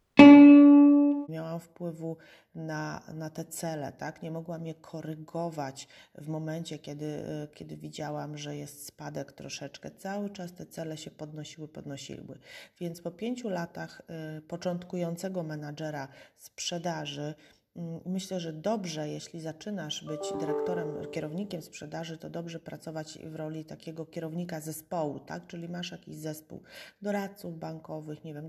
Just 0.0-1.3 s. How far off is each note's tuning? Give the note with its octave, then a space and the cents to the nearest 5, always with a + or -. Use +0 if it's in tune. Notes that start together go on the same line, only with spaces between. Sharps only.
D4 -35